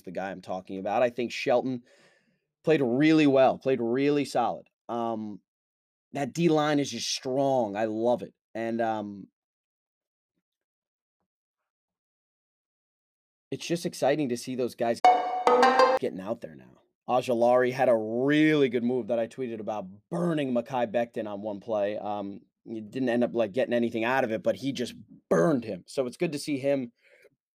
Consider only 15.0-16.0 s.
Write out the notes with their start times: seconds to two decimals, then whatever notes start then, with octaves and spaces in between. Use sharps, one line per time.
15.04 F#5
15.47 B3
15.63 C4
15.79 C5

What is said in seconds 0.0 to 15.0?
the guy I'm talking about. I think Shelton played really well, played really solid. Um, that D line is just strong. I love it. And um, it's just exciting to see those guys